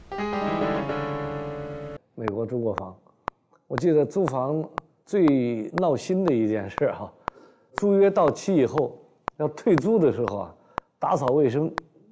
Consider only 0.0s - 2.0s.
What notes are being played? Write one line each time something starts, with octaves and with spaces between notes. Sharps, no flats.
G4
G#3 G#4
G3 G4
D#4
E3 E4
D3 D4
C#3 C#4
D3 D4